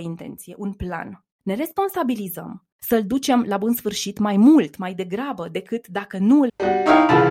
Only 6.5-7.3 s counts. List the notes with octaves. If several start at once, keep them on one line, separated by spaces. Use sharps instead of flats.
G3 F#4
D#4 E4 C#5 E5 F5 G5
C2 C#3 E3 F4 A5 B5